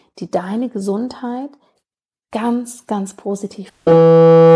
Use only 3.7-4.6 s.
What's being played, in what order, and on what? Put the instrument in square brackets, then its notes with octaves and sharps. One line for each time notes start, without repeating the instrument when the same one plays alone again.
[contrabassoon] E3